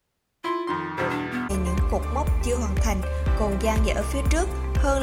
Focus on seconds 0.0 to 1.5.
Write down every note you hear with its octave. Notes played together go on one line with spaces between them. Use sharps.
E4 F4 C6
F2 D#3 C6
E2 G2 B2 C5
D4
B3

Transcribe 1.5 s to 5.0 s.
những cột mốc chưa hoàn thành, còn gian dở phía trước hơn